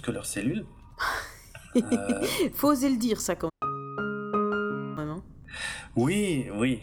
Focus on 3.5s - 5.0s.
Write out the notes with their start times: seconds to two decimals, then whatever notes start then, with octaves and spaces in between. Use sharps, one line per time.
3.62 C#3 D#6
3.98 G#3 F6
4.33 G#3 D#6
4.52 F6
4.70 C#3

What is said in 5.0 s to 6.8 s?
même. Hein. Oui, oui,